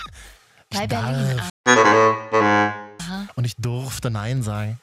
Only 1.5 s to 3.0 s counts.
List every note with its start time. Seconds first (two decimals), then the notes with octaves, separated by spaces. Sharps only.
1.67 B2
1.76 A2
1.84 G#2
1.93 A2
2.33 A2
2.41 G#2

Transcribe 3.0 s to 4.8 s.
aha. Und ich durfte Nein sagen.